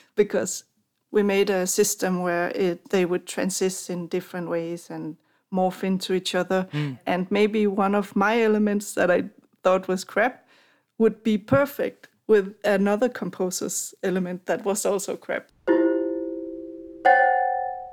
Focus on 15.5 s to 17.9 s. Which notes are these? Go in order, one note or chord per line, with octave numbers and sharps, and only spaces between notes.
E4 F4 G4 C5
C5 C#5 F#5 G5 A6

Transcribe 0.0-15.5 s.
because we made a system where it they would transist in different ways and morph into each other. Hmm. And maybe one of my elements that I thought was crap would be perfect with another composer's element that was also crap.